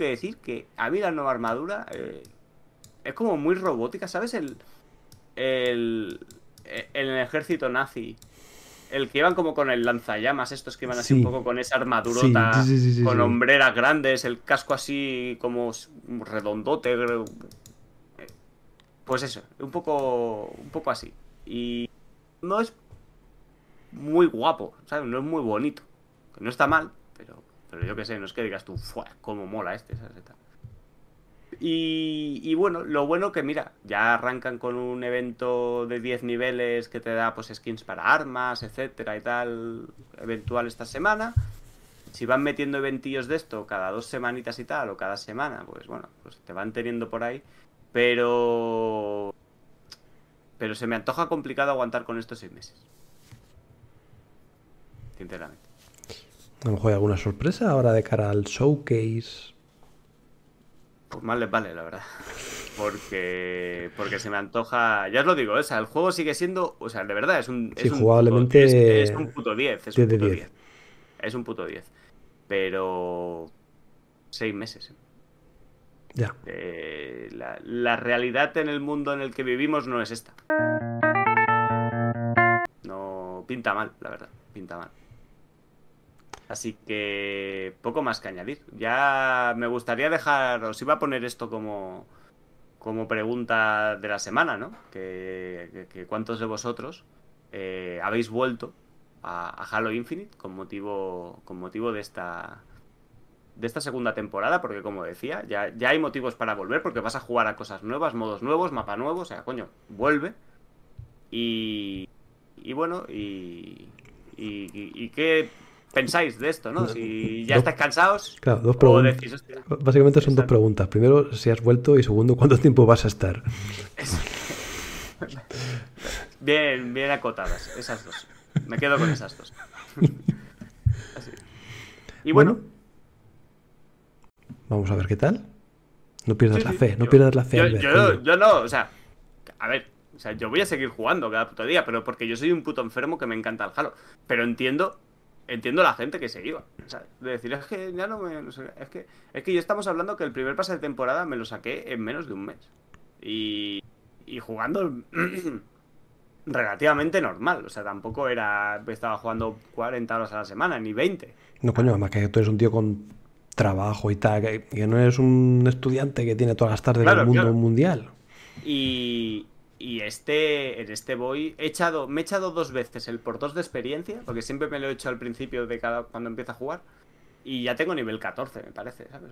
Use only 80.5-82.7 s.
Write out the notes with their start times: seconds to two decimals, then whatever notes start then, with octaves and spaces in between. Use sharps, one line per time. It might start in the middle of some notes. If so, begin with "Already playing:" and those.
Already playing: D#4
80.59 A#2
80.81 A#2
81.03 A#2 D#4
81.15 G4
81.26 A#2 A4
81.37 A4
81.48 A#2 A4
81.70 A#2
81.92 A#2
82.15 A#2
82.37 A#2 F4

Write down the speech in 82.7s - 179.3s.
No pinta mal, la verdad. Pinta mal. Así que poco más que añadir. Ya me gustaría dejar, os iba a poner esto como, como pregunta de la semana, ¿no? Que, que- cuántos de vosotros eh, habéis vuelto a, Halo Infinite con motivo, con motivo de esta de esta segunda temporada, porque como decía, ya, ya hay motivos para volver, porque vas a jugar a cosas nuevas, modos nuevos, mapa nuevo, o sea, coño, vuelve. Y, y bueno, y, y- y qué pensáis de esto, ¿no? Si ya estáis cansados, Claro, dos o preguntas. decís, "Hostia, Básicamente son dos preguntas. Primero, si has vuelto y segundo, ¿cuánto tiempo vas a estar? bien, bien acotadas, esas dos. Me quedo con esas dos. Así. Y bueno, vamos a ver qué tal. No pierdas Sí, la fe, no yo- pierdas la fe. Yo, Albert, yo- coño. yo no, o sea, a ver, o sea, yo voy a seguir jugando cada puto día, pero porque yo soy un puto enfermo que me encanta el Halo. Pero entiendo, entiendo la gente que se iba. O sea, de decir, es que ya no me. no sé, es que, es que yo estamos hablando que el primer pase de temporada me lo saqué en menos de un mes. Y, y jugando relativamente normal. O sea, tampoco era. Estaba jugando 40 horas a la semana, ni 20. No, coño, además que tú eres un tío con trabajo y tal, que, que no eres un estudiante que tiene todas las tardes Claro, del mundo claro. mundial. Y, y este, en este voy, he echado, me he echado dos veces el por dos de experiencia, porque siempre me lo he hecho al principio de cada cuando empiezo a jugar. Y ya tengo nivel 14, me parece, ¿sabes?